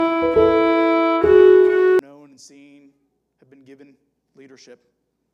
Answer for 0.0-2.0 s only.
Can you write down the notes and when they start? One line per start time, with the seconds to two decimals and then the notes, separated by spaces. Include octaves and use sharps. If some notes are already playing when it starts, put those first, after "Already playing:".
Already playing: E4
0.22 B4
0.36 E4 A4
1.23 F#4 G#4
1.68 F#4